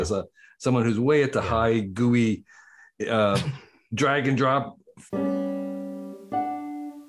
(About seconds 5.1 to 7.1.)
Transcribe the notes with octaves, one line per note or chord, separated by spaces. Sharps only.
G3 B3 C#4
D4 F#5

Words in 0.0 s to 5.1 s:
as a someone who's way at the Yeah. high GUI uh, drag and drop